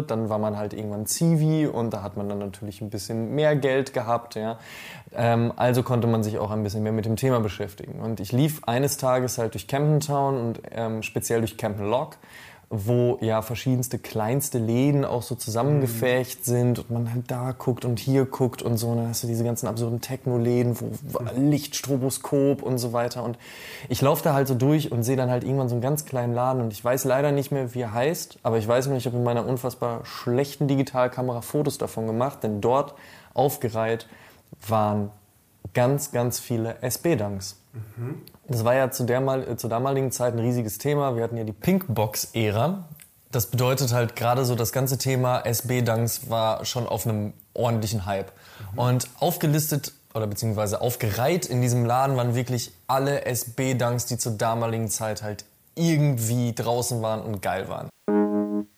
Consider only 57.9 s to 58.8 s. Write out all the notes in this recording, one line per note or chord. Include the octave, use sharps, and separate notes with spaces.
G#3 D#4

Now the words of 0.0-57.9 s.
Dann war man halt irgendwann Zivi und da hat man dann natürlich ein bisschen mehr Geld gehabt. Ja. Ähm, also konnte man sich auch ein bisschen mehr mit dem Thema beschäftigen. Und ich lief eines Tages halt durch Camden Town und ähm, speziell durch Camden Lock wo ja verschiedenste kleinste Läden auch so zusammengefecht sind und man halt da guckt und hier guckt und so. Und dann hast du diese ganzen absurden Techno-Läden, wo wo Licht, Stroboskop und so weiter. Und ich laufe da halt so durch und sehe dann halt irgendwann so einen ganz kleinen Laden und ich weiß leider nicht mehr, wie er heißt, aber ich weiß noch, ich habe in meiner unfassbar schlechten Digitalkamera Fotos davon gemacht, denn dort aufgereiht waren ganz, ganz viele SB-Dunks. Das war ja zu der mal, äh, zur damaligen Zeit ein riesiges Thema. Wir hatten ja die Pinkbox-Ära. Das bedeutet halt gerade so, das ganze Thema SB-Dunks war schon auf einem ordentlichen Hype. Und aufgelistet oder beziehungsweise aufgereiht in diesem Laden waren wirklich alle SB-Dunks, die zur damaligen Zeit halt irgendwie draußen waren und geil waren.